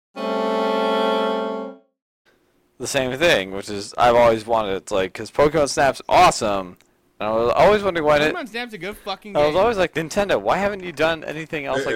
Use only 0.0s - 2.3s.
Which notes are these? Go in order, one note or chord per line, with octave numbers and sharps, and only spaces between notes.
G3 A3 C4 C#4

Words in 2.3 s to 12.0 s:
the same thing, which is I've always wanted. It's like because Pokemon Snap's awesome, and I was always wondering why. It, Pokemon Snap's a good fucking game. I was always like, Nintendo, why haven't you done anything else It- like